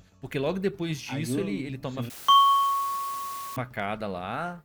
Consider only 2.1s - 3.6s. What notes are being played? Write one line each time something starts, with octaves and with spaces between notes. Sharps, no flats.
C#6